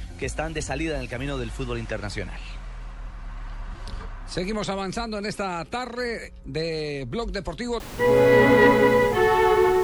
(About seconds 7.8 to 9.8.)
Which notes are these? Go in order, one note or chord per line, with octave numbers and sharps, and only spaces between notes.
B2 A3 C#4 G#4 B4
F#4 A4